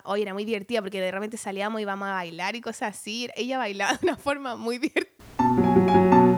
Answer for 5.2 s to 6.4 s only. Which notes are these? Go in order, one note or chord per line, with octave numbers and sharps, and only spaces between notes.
B2 A5
F#3
G#5
F#3
G#5
F#3
B2 A5